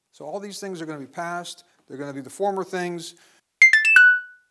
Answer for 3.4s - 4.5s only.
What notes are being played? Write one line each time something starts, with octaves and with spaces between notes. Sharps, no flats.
C7
A6
E7
F#6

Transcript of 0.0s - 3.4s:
So all these things are going to be past, they're going to be the former things.